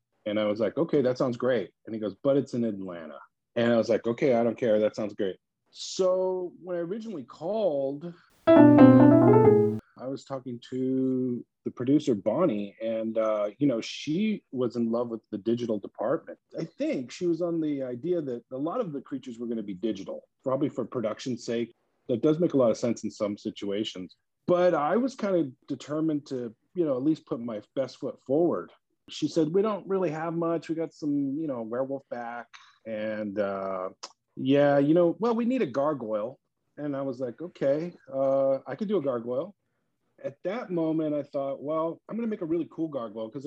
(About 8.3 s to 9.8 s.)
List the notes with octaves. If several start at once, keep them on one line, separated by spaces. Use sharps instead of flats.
E4
B2 D4
B2 C4
B2 D4
E4
B2 F4
G#4
A4
A2 G#4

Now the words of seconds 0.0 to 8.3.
And I was like, okay, that sounds great. And he goes, but it's in Atlanta. And I was like, okay, I don't care. That sounds great. So when I originally called,